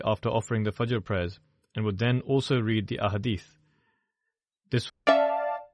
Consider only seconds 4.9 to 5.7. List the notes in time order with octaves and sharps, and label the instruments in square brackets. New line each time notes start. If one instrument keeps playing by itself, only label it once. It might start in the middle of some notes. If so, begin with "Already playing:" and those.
[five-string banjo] C#4 E5 [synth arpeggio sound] D5 F5 A5